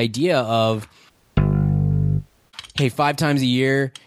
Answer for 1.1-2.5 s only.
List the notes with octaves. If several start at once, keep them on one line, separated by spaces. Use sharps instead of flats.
G1